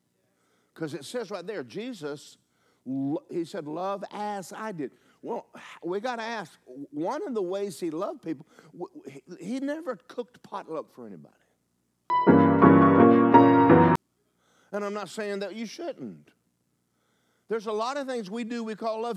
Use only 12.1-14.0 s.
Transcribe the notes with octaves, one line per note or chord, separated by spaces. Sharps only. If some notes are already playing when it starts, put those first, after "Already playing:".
Already playing: B5
G2 E3 A#3 C#4
G2 E3 A#3 C#4 C#6
C#6
A#2 A#3 C#4
A#2 A#3 C#4 A#5
F#2 E3 B3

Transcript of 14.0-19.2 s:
And I'm not saying that you shouldn't. There's a lot of things we do we call love.